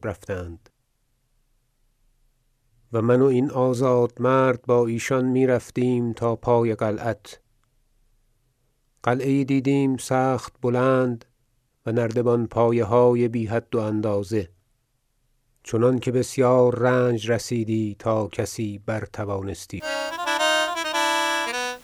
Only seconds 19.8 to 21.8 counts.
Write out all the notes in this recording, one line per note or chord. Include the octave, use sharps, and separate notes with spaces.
C#4 D#4
E4
F4
D4 E4
D#4 F4
F4
E4
D#4
D4 E4
A#3
B3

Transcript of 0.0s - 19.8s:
رفتند. و من و این آزاد مرد با ایشان می‌رفتیم تا پای قلعت. قلعه یی دیدیم سخت بلند و نردبان پایه های بی حد و اندازه چنانکه بسیار رنج رسیدی تا کسی برتوانستی